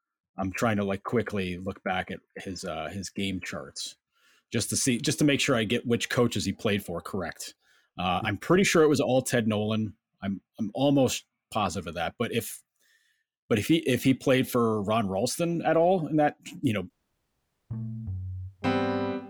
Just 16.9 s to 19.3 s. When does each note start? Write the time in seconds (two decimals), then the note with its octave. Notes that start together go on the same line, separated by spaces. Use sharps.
17.71 A#2 A3
18.07 F#2
18.64 G#2 E3 G3 B3 C4